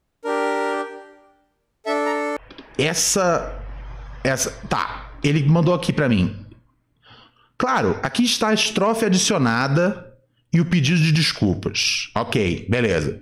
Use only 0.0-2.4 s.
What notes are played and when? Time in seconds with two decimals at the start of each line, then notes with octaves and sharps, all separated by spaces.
0.24 D4 G4 A#4
1.86 D4 A4 E5
2.06 A#5